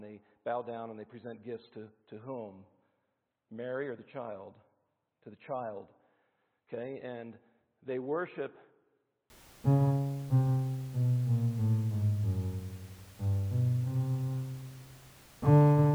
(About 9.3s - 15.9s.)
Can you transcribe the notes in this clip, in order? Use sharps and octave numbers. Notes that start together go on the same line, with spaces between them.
C#3
C3
B2
A#2
A2
G#2
F#2
G2
B2
C3
D3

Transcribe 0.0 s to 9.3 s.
they bow down and they present gifts to, to whom? Mary or the child? To the child. Okay? And they worship